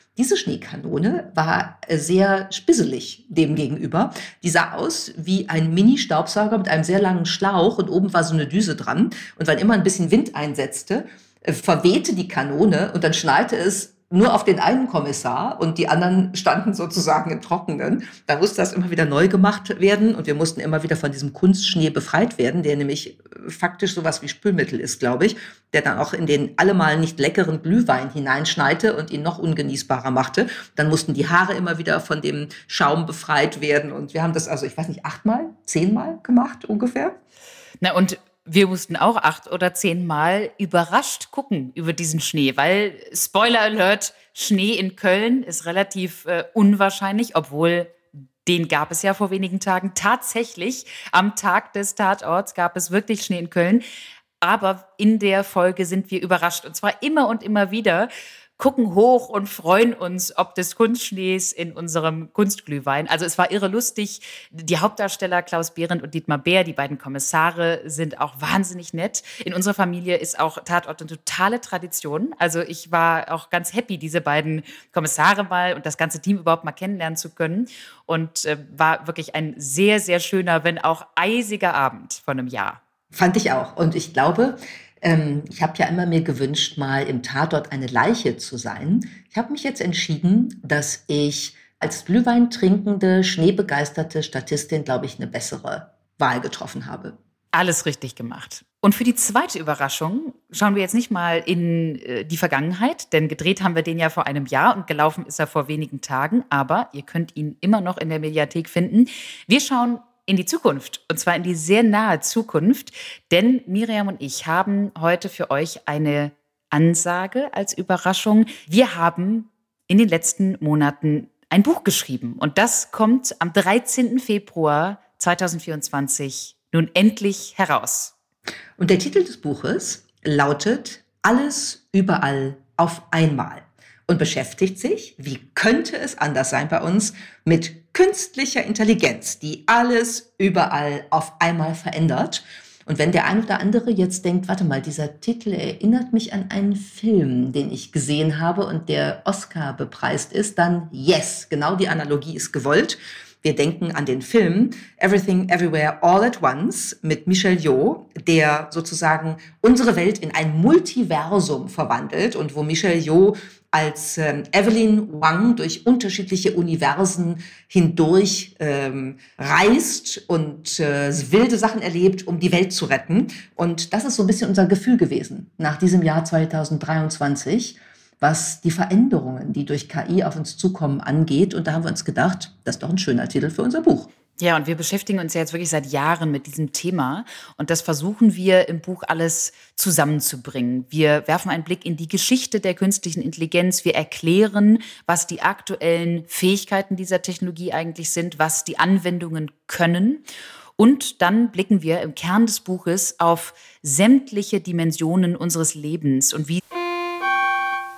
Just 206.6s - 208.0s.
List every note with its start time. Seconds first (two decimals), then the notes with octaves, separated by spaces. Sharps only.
206.72 F4
207.22 G5 C#6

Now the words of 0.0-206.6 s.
Diese Schneekanone war äh, sehr spisselig dem gegenüber. Die sah aus wie ein Mini-Staubsauger mit einem sehr langen Schlauch und oben war so eine Düse dran. Und wenn immer ein bisschen Wind einsetzte, äh, verwehte die Kanone und dann schneite es nur auf den einen Kommissar und die anderen standen sozusagen im Trockenen. Da musste das immer wieder neu gemacht werden und wir mussten immer wieder von diesem Kunstschnee befreit werden, der nämlich äh, faktisch sowas wie Spülmittel ist, glaube ich, der dann auch in den allemal nicht leckeren Glühwein hineinschneite und ihn noch ungenießbarer machte. Dann mussten die Haare immer wieder von dem Schaum befreit werden und wir haben das also, ich weiß nicht, achtmal, zehnmal gemacht ungefähr. Na und wir mussten auch acht oder zehnmal überrascht gucken über diesen Schnee, weil Spoiler Alert, Schnee in Köln ist relativ äh, unwahrscheinlich, obwohl den gab es ja vor wenigen Tagen. Tatsächlich am Tag des Tatorts gab es wirklich Schnee in Köln. Aber in der Folge sind wir überrascht und zwar immer und immer wieder gucken hoch und freuen uns ob des Kunstschnees in unserem Kunstglühwein. Also es war irre lustig. Die Hauptdarsteller Klaus Behrendt und Dietmar Bär, die beiden Kommissare, sind auch wahnsinnig nett. In unserer Familie ist auch Tatort eine totale Tradition. Also ich war auch ganz happy, diese beiden Kommissare mal und das ganze Team überhaupt mal kennenlernen zu können. Und äh, war wirklich ein sehr, sehr schöner, wenn auch eisiger Abend von einem Jahr. Fand ich auch. Und ich glaube, ähm, ich habe ja immer mir gewünscht, mal im Tatort eine Leiche zu sein. Ich habe mich jetzt entschieden, dass ich als Glühwein trinkende, schneebegeisterte Statistin, glaube ich, eine bessere Wahl getroffen habe. Alles richtig gemacht. Und für die zweite Überraschung schauen wir jetzt nicht mal in äh, die Vergangenheit, denn gedreht haben wir den ja vor einem Jahr und gelaufen ist er vor wenigen Tagen, aber ihr könnt ihn immer noch in der Mediathek finden. Wir schauen in die Zukunft und zwar in die sehr nahe Zukunft, denn Miriam und ich haben heute für euch eine Ansage als Überraschung. Wir haben in den letzten Monaten ein Buch geschrieben und das kommt am 13. Februar 2024 nun endlich heraus. Und der Titel des Buches lautet Alles überall auf einmal und beschäftigt sich, wie könnte es anders sein bei uns, mit künstlicher Intelligenz, die alles überall auf einmal verändert. Und wenn der ein oder andere jetzt denkt, warte mal, dieser Titel erinnert mich an einen Film, den ich gesehen habe und der Oscar bepreist ist, dann yes, genau die Analogie ist gewollt. Wir denken an den Film Everything Everywhere All at Once mit Michel Yeoh, der sozusagen unsere Welt in ein Multiversum verwandelt und wo Michel Yeoh als ähm, Evelyn Wang durch unterschiedliche Universen hindurch ähm, reist und äh, wilde Sachen erlebt, um die Welt zu retten. Und das ist so ein bisschen unser Gefühl gewesen nach diesem Jahr 2023 was die Veränderungen, die durch KI auf uns zukommen, angeht. Und da haben wir uns gedacht, das ist doch ein schöner Titel für unser Buch. Ja, und wir beschäftigen uns ja jetzt wirklich seit Jahren mit diesem Thema. Und das versuchen wir im Buch alles zusammenzubringen. Wir werfen einen Blick in die Geschichte der künstlichen Intelligenz. Wir erklären, was die aktuellen Fähigkeiten dieser Technologie eigentlich sind, was die Anwendungen können. Und dann blicken wir im Kern des Buches auf sämtliche Dimensionen unseres Lebens und wie